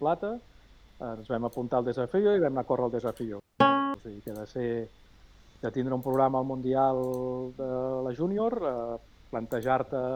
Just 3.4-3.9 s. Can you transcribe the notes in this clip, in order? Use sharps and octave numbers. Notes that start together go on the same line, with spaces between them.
C#4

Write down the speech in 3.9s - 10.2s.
O sigui que de ser de tindre un programa al Mundial de la Júnior, eh, plantejar-te